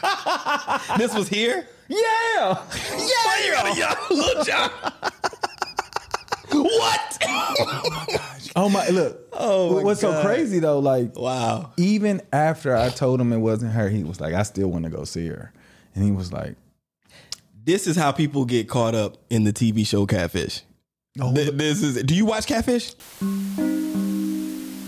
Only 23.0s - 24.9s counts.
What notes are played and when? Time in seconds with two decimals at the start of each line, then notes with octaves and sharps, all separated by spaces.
23.21 G3
23.58 C4 D#4
23.95 G3